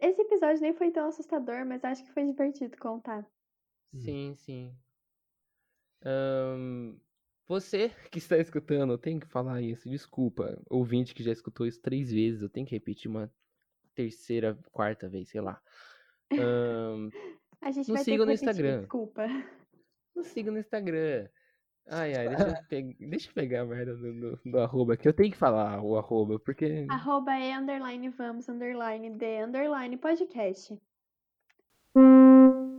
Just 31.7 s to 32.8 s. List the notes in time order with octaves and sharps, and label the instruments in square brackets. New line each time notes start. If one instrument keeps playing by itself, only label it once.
[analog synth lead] C4